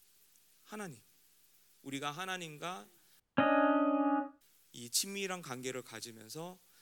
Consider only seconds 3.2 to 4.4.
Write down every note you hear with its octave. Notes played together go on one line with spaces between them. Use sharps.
C#4 D4 D#5